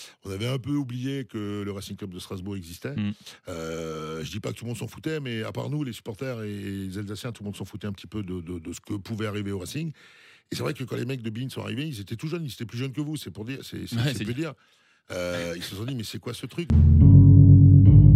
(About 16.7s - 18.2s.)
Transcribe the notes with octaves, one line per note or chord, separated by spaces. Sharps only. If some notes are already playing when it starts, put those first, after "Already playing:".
Already playing: E1 E2 D3 A3
G1 F#2 C#3
A1 G2 D3